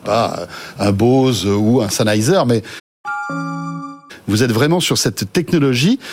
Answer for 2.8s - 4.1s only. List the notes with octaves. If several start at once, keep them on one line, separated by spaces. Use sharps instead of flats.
G#5 D6 F6
E3 C#4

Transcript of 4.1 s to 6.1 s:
vous êtes vraiment sur cette technologie